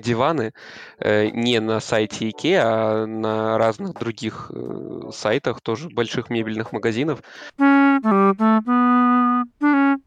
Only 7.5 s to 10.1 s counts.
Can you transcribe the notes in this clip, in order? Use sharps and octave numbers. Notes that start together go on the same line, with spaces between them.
C#4
A3
G3
A3
B3
D4
C#4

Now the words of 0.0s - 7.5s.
диваны э, не на сайте IKEA, а на разных других э, сайтах, тоже больших мебельных магазинов.